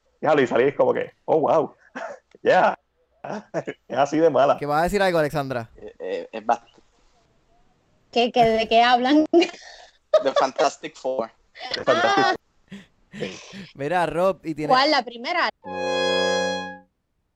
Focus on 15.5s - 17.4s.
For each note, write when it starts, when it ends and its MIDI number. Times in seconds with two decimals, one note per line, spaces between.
15.65 16.78 42
15.65 16.78 72
15.65 16.78 80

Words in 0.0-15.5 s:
Y salí es como que, oh, wow. Ya. Es así de mala. ¿qué vas a decir algo, Alexandra? Eh, eh, es bastante. ¿Qué, qué, ¿De qué hablan? The Fantastic Four. Es Fantastic Mira, Rob, y tiene... ¿Cuál? La primera.